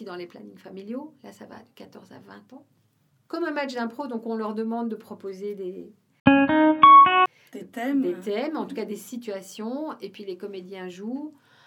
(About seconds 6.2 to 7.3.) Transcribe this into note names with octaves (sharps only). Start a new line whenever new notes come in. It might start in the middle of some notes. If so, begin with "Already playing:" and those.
C#4
D#4
C#6
F#4